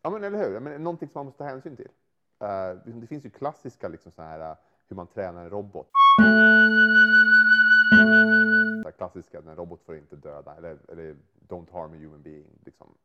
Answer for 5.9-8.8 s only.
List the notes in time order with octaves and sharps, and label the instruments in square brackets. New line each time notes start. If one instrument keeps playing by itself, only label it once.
[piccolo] C#6
[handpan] A3 [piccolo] F#6
[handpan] A3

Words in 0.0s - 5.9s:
Ja, men eller hur? Men någonting som man måste ta hänsyn till. Eh, det finns ju klassiska liksom, så här, eh, hur man tränar en robot.